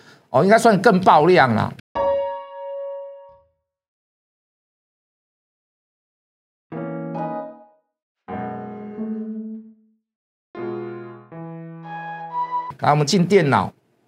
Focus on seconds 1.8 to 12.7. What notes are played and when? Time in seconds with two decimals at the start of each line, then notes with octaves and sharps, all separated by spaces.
1.95 C#5 A#5
6.72 E3 A#3 B3 C#4
7.14 D#4 B4 D#5 G#5
8.28 F#2 B2 G#3
8.98 A3
10.55 B2 G#3 F4
11.32 E3
11.86 G#5
12.32 B5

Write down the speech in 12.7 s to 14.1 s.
来，我们进电脑，